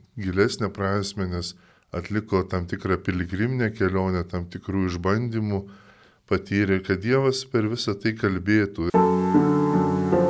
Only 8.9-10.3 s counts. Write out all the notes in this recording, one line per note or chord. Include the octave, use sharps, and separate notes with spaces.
F#2 A4
D3
F#2
F3